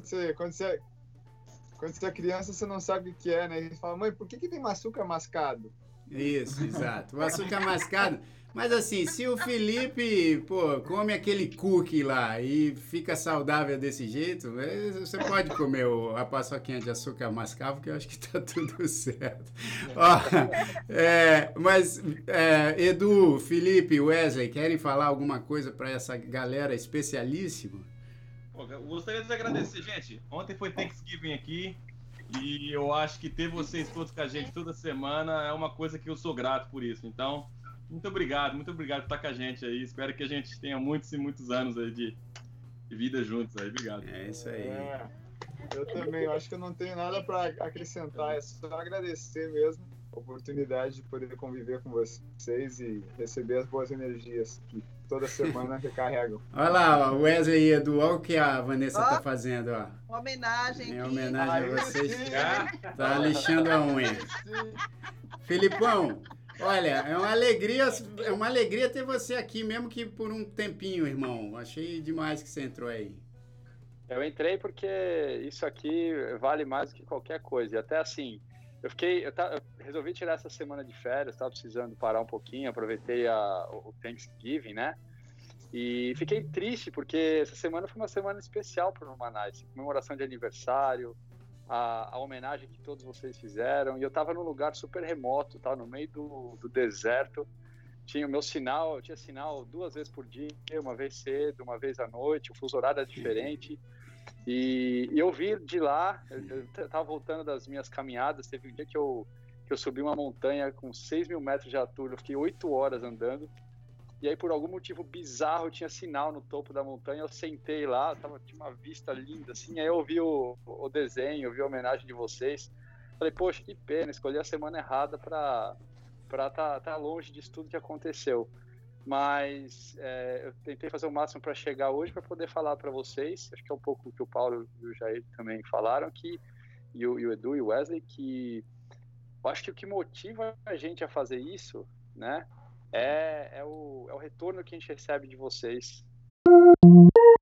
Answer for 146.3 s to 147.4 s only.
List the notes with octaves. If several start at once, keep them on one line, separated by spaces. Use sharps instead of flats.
F4
F3
A#4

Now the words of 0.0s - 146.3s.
você, quando, você, quando você é criança, você não sabe o que é, né? E fala, mãe, por que, que tem açúcar mascado? Isso, exato. O açúcar mascado. Mas assim, se o Felipe, pô, come aquele cookie lá e fica saudável desse jeito, é, você pode comer a paçoquinha de açúcar mascavo, que eu acho que tá tudo certo. Ó, é, mas, é, Edu, Felipe, Wesley, querem falar alguma coisa para essa galera especialíssima? Pô, gostaria de agradecer, gente. Ontem foi Thanksgiving aqui. E eu acho que ter vocês todos com a gente toda semana é uma coisa que eu sou grato por isso. Então, muito obrigado, muito obrigado por estar com a gente aí. Espero que a gente tenha muitos e muitos anos aí de, de vida juntos aí. Obrigado. É isso aí. É, eu também, eu acho que eu não tenho nada para acrescentar, é só agradecer mesmo oportunidade de poder conviver com vocês e receber as boas energias que toda semana recarregam. Olha lá, o Wesley e Edu, olha o que a Vanessa está fazendo, ó. Uma homenagem. Em homenagem a vocês. Tá lixando a unha. Filipão, Olha, é uma alegria, é uma alegria ter você aqui, mesmo que por um tempinho, irmão. Achei demais que você entrou aí. Eu entrei porque isso aqui vale mais do que qualquer coisa. E até assim, eu fiquei, eu, tá, eu resolvi tirar essa semana de férias, estava precisando parar um pouquinho, aproveitei a, o Thanksgiving, né? E fiquei triste porque essa semana foi uma semana especial para o Manais, comemoração de aniversário, a, a, homenagem que todos vocês fizeram. E eu estava num lugar super remoto, tá, no meio do, do deserto. Tinha o meu sinal, eu tinha sinal duas vezes por dia, uma vez cedo, uma vez à noite, o fuso horário era diferente. E, e eu vi de lá, eu estava voltando das minhas caminhadas, teve um dia que eu, que eu subi uma montanha com 6 mil metros de altura, eu fiquei oito horas andando. E aí, por algum motivo bizarro, tinha sinal no topo da montanha. Eu sentei lá, tava, tinha uma vista linda, assim. Aí eu vi o, o desenho, eu vi a homenagem de vocês. Falei, poxa, que pena, escolhi a semana errada para estar tá, tá longe disso tudo que aconteceu. Mas é, eu tentei fazer o máximo para chegar hoje para poder falar para vocês. Acho que é um pouco o que o Paulo e o Jair também falaram, que, e, o, e o Edu e o Wesley, que eu acho que o que motiva a gente a fazer isso, né? é, é, o, é o retorno que a gente recebe de vocês.